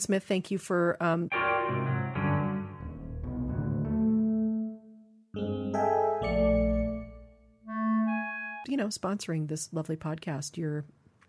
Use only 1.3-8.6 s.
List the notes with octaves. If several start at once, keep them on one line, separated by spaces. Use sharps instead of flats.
F4 F#4 A#4 C#5 D5 G5
G#2 C3
F#3
G2 D3 F#3 C#4
D#1
C2 B2
D#2 A2 D3 F#3
A3
G2 G#3 C4
G#4 A4 D#5 E5 G5 G#5
A#1 A3 D5 C#7
A3
G#5